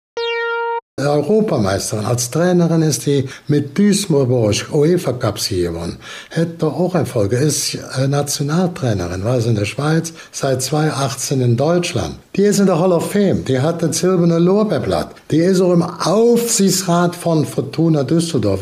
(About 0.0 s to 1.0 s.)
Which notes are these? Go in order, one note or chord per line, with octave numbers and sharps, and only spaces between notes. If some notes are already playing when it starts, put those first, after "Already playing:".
A#4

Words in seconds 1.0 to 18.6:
Europameisterin. Als Trainerin ist sie mit Duisburg UEFA Cup Sieger gewonnen. Hätte auch Erfolge. Ist äh, Nationaltrainerin, war sie in der Schweiz, seit 2018 in Deutschland. Die ist in der Hall of Fame. Die hat das silberne Lorbeerblatt. Die ist auch im Aufsichtsrat von Fortuna Düsseldorf.